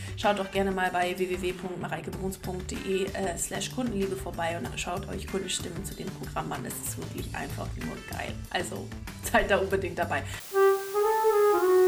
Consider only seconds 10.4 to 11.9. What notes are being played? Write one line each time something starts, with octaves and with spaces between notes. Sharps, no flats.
G4
G#4
A4
A4
G#4
F4
F#4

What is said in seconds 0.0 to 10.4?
Schaut doch gerne mal bei www.mareikebruns.de äh, slash Kundenliebe vorbei und schaut euch Kundenstimmen zu dem Programm an. Es ist wirklich einfach nur geil. Also seid da unbedingt dabei.